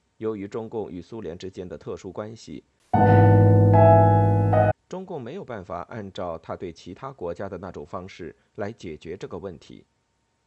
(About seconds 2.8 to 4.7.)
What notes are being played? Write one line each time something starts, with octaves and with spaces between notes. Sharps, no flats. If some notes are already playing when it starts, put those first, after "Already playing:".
G#1 G#2 E3 B3 D#4 F#5 A5
E5 G#5
D#5 F#5